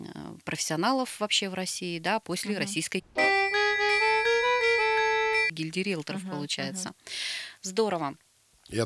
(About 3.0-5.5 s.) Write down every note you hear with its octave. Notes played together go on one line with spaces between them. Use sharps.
C4 D#4 G4 B6 D7
G#4 G#6
G#4
B6 D7
A4
A#4 G#6
B4
A#4 B6 D7
A4
G#6
B6 D7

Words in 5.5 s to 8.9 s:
гильдии риэлторов, угу, получается. Угу. Здорово. Я